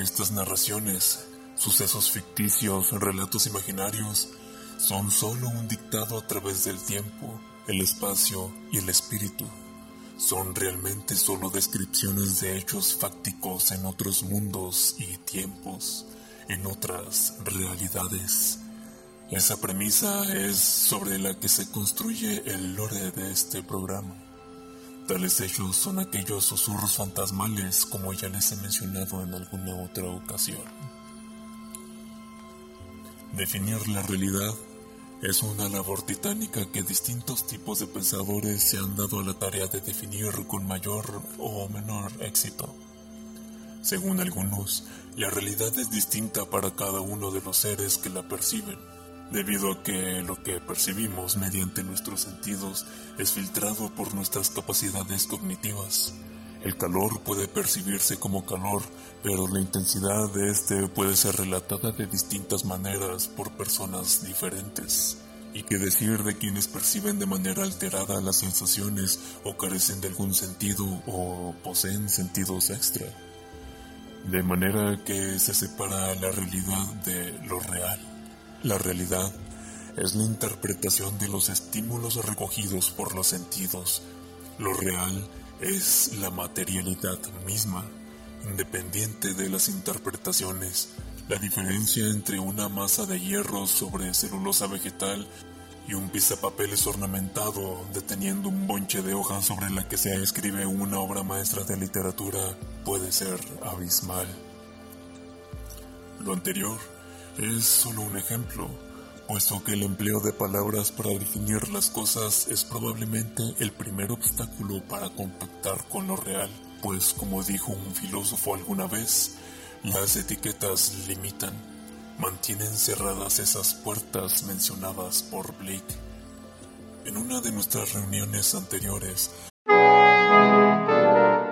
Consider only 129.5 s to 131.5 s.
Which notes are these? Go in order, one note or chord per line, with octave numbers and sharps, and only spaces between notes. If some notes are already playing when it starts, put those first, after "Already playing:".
B2 F#3 B3 D4 G#4
C3 E3 G#3 B3 E4
B2 G3 A#3 D4 F4 A4
A#4